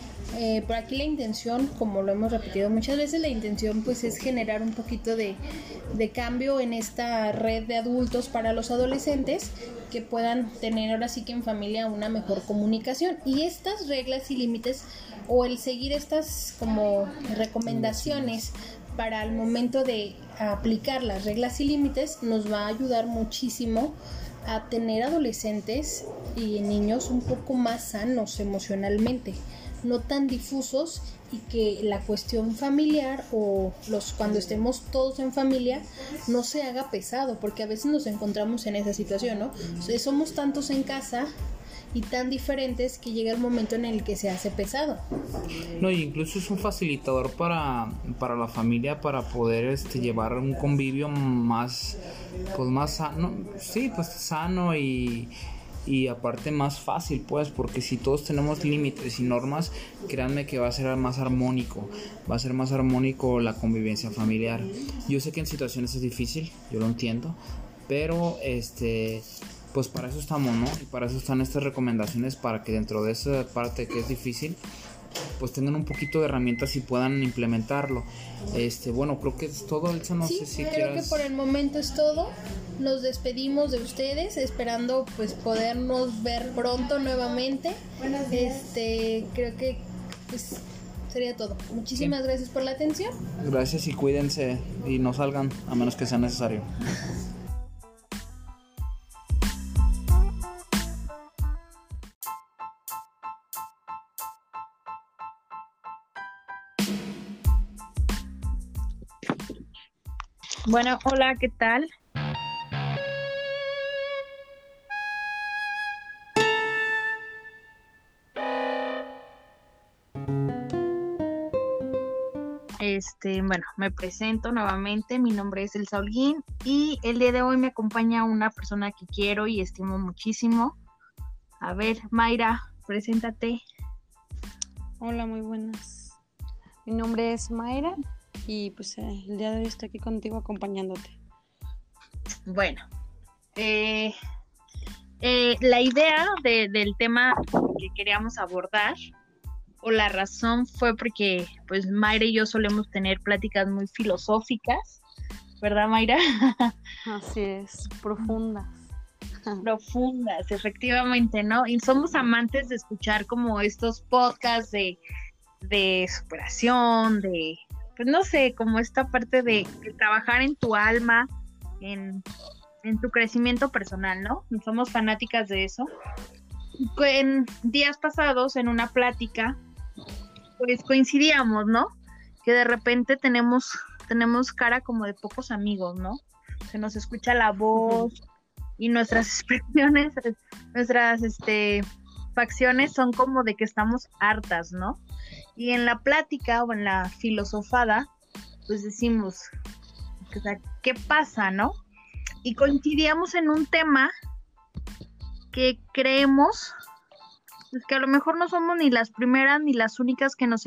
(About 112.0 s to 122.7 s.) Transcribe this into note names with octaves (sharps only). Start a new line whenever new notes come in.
D2
A#5
C#2
C#5
G#5
A4 A5 A#5
C4 B4 D5 D#5 G#5
C#3
C#3
B3
F4
D#4
C5
C4
C5
D4